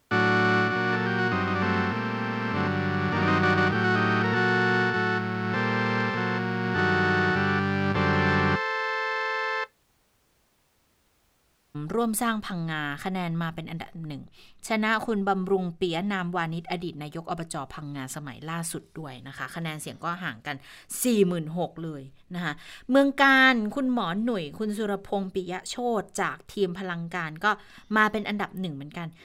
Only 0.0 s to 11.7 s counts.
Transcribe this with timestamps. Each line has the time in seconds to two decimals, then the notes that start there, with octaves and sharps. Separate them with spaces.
0.11 A2 F#3 D4 F#4
0.71 A#2 F#3
0.93 A4
1.06 G4
1.19 F#4
1.31 G2 F#3 C4 D#4
1.47 D#4
1.55 D4
1.62 A3 C4
1.91 A#2 G3
2.53 G2 D3 F#3
3.12 G2 D#3 F#3 A#3 D4
3.22 D4
3.27 C4 D#4
3.43 D4 F#4
3.57 D4 F#4
3.72 A2 F#3 G4
3.84 F#4
3.95 D#4 G4
4.24 A#4
4.33 A#2 F#3 F#4 A4
4.94 A2 F#3
5.53 A#2 G3 A4 C5
6.14 A#2 F#3
6.74 G2 D#3 F#3 F#4 A4
7.34 G2 D3 G3
7.94 F#2 D3 G3 A4 C5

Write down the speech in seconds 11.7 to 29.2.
ร่วมสร้างพังงาคะแนนมาเป็นอันดับหนึ่งชนะคุณบำรุงเปียนามวานิชอดีตนายกอบจพังงาสมัยล่าสุดด้วยนะคะ คะแนนเสียงก็ห่างกัน 46,000 เลย นะคะเมืองการคุณหมอหนุ่ย คุณสุรพงศ์ปิยะโชตจากทีมพลังการก็มาเป็นอันดับหนึ่งเหมือนกัน